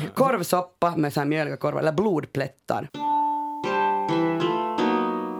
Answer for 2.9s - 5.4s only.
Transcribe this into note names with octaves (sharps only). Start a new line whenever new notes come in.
D4
G3 C5 A5
E3 B4 E5
A3 F4
F#3 A#3 B3 D#4